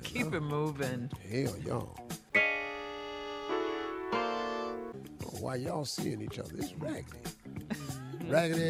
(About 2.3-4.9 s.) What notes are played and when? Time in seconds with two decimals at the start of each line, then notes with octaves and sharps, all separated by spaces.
2.35 D4 G#4 C#5 D#5 F5 B6 C#7
3.49 E4 F#4 A4
4.12 A#3 C5 D5 A5 C6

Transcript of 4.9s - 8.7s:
Oh, Why y'all seeing each other? It's raggedy. raggedy